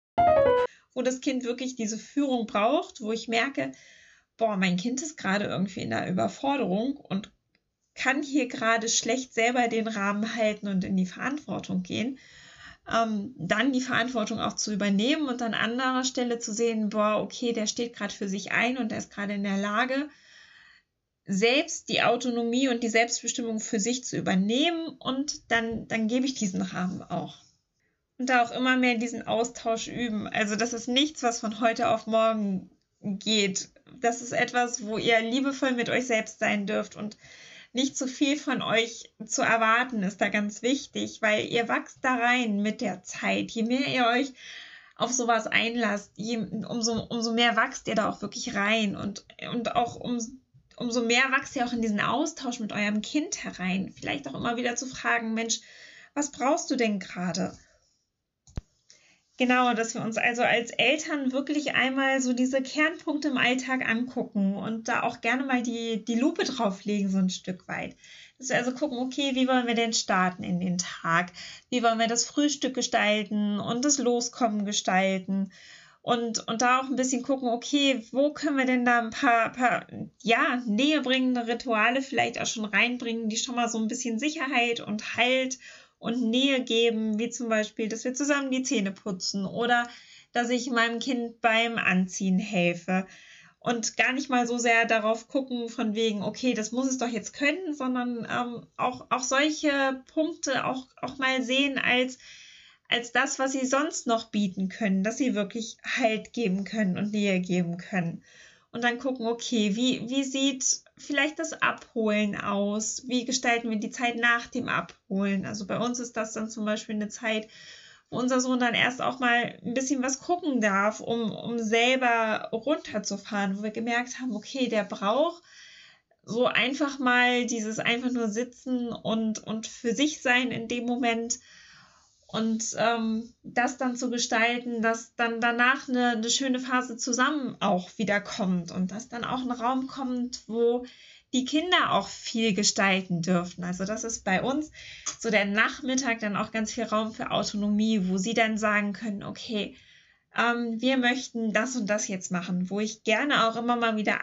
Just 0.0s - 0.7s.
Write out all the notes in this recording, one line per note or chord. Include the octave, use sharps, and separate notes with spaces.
F5
D#5
C#5
B4